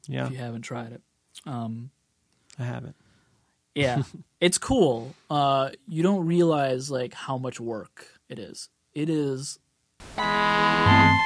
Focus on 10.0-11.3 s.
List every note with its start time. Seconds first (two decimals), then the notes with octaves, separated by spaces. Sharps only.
10.19 E2 G#3 B5
10.86 G2 A3 C4 A5 C6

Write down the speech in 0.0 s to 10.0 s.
Yeah. if you haven't tried it. Um, I haven't. yeah, it's cool. Uh, you don't realize like how much work it is. It is